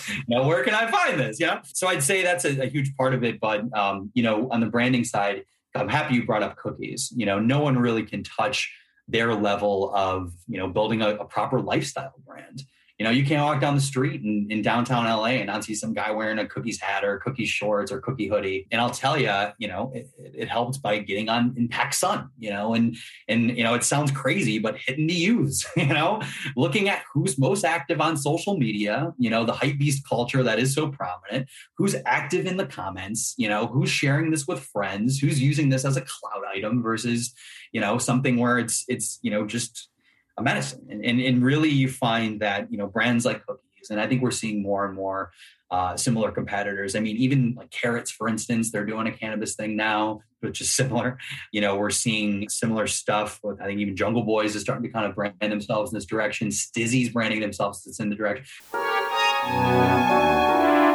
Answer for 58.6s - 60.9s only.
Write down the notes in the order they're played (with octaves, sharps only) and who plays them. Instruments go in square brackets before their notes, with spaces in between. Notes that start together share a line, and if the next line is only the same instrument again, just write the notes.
[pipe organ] G4 C#5 [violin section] A4 F6 [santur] A#4
[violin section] C#5 G#5 C#6 [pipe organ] A#5 D#6
[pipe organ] F#2 B2 B3 [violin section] G#5 A5 C#6
[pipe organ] D#2 [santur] D4 F#4 E5
[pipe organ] D4 E4 F4 [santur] A#4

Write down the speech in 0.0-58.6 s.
now, where can I find this? Yeah. So I'd say that's a, a huge part of it. But, um, you know, on the branding side, I'm happy you brought up cookies. You know, no one really can touch their level of you know building a, a proper lifestyle brand you know, you can't walk down the street in, in downtown LA and not see some guy wearing a cookies hat or cookie shorts or cookie hoodie. And I'll tell you, you know, it, it helped by getting on in PacSun, you know, and, and, you know, it sounds crazy, but hitting the use, you know, looking at who's most active on social media, you know, the hype beast culture that is so prominent, who's active in the comments, you know, who's sharing this with friends, who's using this as a cloud item versus, you know, something where it's, it's, you know, just, a medicine. And, and, and really you find that, you know, brands like cookies, and I think we're seeing more and more uh, similar competitors. I mean, even like carrots, for instance, they're doing a cannabis thing now, which is similar. You know, we're seeing similar stuff with, I think even Jungle Boys is starting to kind of brand themselves in this direction. Stizzy's branding themselves in the direction.